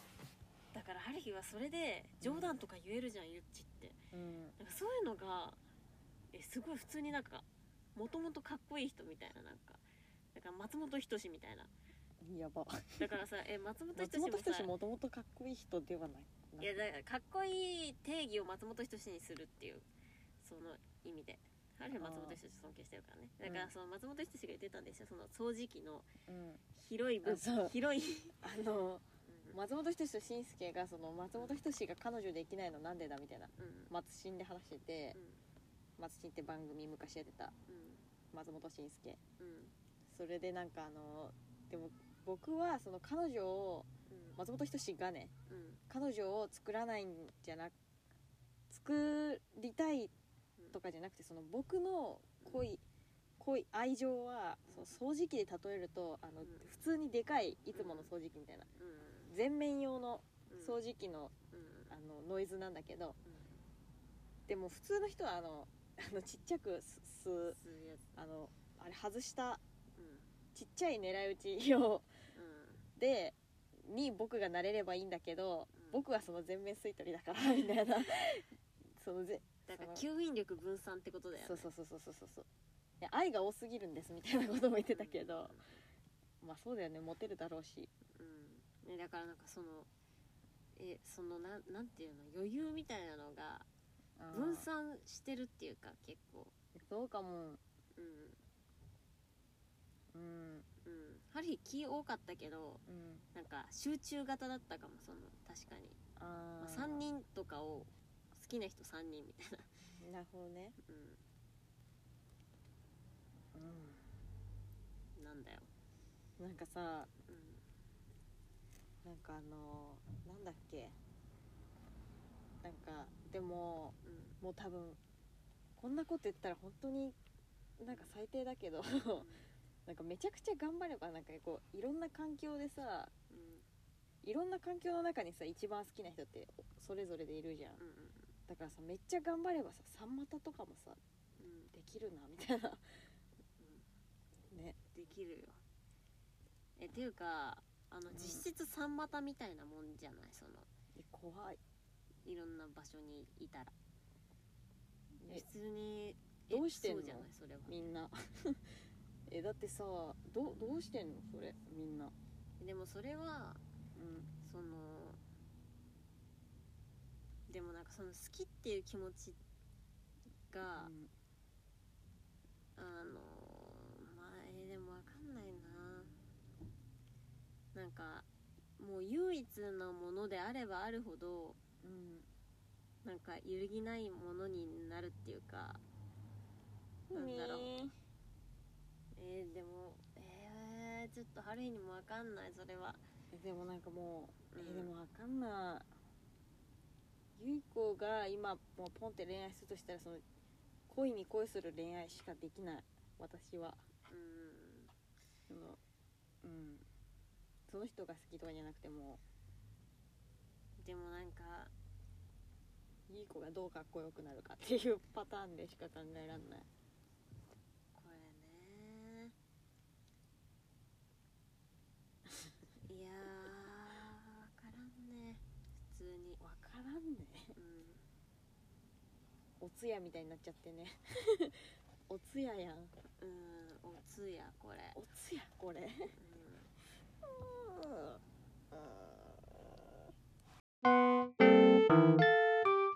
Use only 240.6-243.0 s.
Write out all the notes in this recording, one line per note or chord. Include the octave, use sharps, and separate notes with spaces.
B3 F#5 C6
G3 A#3 C4 A4
D#3 E3 E4
A4 F5 A6
G4 D6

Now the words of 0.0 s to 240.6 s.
だから春日はそれで冗談とか言えるじゃん、ゆっちって。うん。なんかそういうのがえすごい普通になんかもともとかっこいい人みたいななんかだから松本人志みたいな。やば。だからさえ松本人松志もさ本人志もともとかっこいい人ではない。いやだからかっこいい定義を松本人志にするっていうその意味で。ある松本人志尊敬してるからね。だからうん。その松本人志が言ってたんですよ。その掃除機のうん。広い部あそう。広い、あのうん。松本人志と紳助がその松本人志が彼女できないのなんでだみたいな。うん。松新で話しててうん。松新って番組昔やってた。松本紳助。うんうんそれでなんかあのでも僕はその彼女をうん。松本人志がねうん。彼女を作らないんじゃな作りたいとかじゃなくてその僕の恋恋愛情はその掃除機で例えるとあのうん。普通にでかいいつもの掃除機みたいな。うん。全面用のうん。掃除機のうん。あのノイズなんだけどうん。でも普通の人はあのあのちっちゃくす吸うあのあれ外したうんちっちゃい狙い撃ち用うんでに僕がなれればいいんだけど、うん。僕はその全面吸い取りだからみたいな。そのぜだから吸引力分散ってことだよね。そうそうそうそうそうそう愛が多すぎるんですみたいなことも言ってたけど、まあそうだよねモテるだろうし。うん。ね、だからなんかそのえそのなんなんていうの余裕みたいなのが分散してるっていうか結構。そうかも。うんうん。うん。ハリー気多かったけどうん。なんか集中型だったかもその確かに、あまあ、ー3人とかを 好きな人3人みたい な。なるほどね。うん。うなんだよ。んなんかさうん。なんかあのなんだっけ。なんかでもうん。もう多分こんなこと言ったら本当になんか最低だけどなんかめちゃくちゃ頑張ればなんかこういろんな環境でさうんいろんな環境の中にさ一番好きな人ってそれぞれでいるじゃん。うんうんだからさめっちゃ頑張ればさ三股とかもさうんできるなみたいな。ね。できるよ。えっていうかあのうん。実質三股みたいなもんじゃない？そのえ怖い。いろんな場所にいたら。え。普通にえどうしてんの？そうじゃない？それは。みんなえだってさどどうしてんの？それみんな。でもそれはうん。そのでもなんかその好きっていう気持ちが、うん。あのまあえーでもわかんないな。なんかもう唯一のものであればあるほどうん。なんか揺るぎないものになるっていうかなんだろうえー、でもえー、ちょっと春日にも分かんないそれは。でもなんかもう、えうん。でもわかんない。ゆい子が今もうポンって恋愛するとしたらその恋に恋する恋愛しかできない私は。うん。そのうん。その人が好きとかじゃなくても。でもなんかゆい子がどうかっこよくなるかっていうパターンでしか考えらんないこれねいやー分からんね。普通にわからんね。うん。おつやみたいになっちゃってね。おつややん。うんおつやこれ。おつやこれ。うん。うーん。